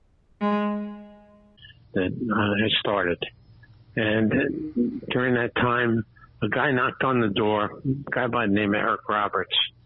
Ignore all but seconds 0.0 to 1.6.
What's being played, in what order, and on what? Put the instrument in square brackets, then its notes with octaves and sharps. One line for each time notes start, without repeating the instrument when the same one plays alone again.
[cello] G#3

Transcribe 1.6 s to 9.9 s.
that uh, I started. And during that time, a guy knocked on the door, a guy by the name of Eric Roberts.